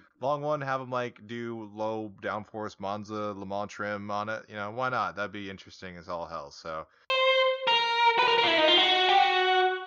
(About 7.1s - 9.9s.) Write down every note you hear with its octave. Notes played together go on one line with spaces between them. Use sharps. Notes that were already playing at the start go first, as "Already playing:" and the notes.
Already playing: C5
A#4
B4
A#4
A#4
F4
E4
D#4
F4
F#4
G4
F#4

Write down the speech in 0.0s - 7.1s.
long one. Have them like do low downforce Monza Le Mans trim on it. You know, why not? That'd be interesting as all hell. So,